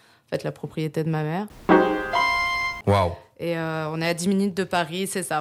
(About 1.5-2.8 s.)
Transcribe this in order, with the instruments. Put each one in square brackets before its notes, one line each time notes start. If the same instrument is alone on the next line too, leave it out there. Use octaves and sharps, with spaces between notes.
[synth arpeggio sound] F#3 D#4 F#4 [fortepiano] G#3 G4 C5
[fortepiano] F5 B5 [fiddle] C6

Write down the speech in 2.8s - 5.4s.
Wow. Et euh, on est à 10 minutes de Paris, c'est ça.